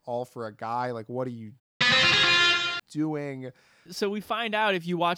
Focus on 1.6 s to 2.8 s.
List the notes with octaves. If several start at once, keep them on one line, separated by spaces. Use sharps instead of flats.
B3
C4
F4
G#4
F4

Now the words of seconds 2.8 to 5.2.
doing so we find out if you watch